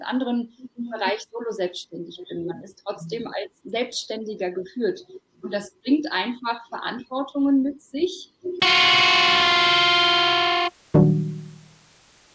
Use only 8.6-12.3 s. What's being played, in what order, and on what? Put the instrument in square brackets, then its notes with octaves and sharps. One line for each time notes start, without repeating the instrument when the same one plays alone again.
[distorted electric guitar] F4 F#4
[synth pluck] A#2 D#3 F#3 G3 D4 F#4